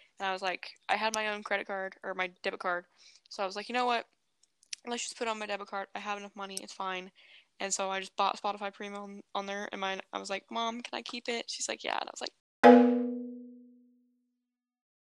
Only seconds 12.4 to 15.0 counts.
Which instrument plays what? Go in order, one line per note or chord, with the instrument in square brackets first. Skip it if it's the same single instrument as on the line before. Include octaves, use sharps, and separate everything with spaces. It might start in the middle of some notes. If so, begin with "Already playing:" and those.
[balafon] B3 A#4 B4 D5 F5 G#5